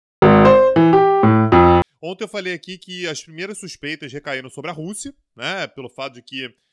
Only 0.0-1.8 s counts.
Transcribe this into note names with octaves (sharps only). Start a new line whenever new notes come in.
G#1
C5
E3
G4
A2
F2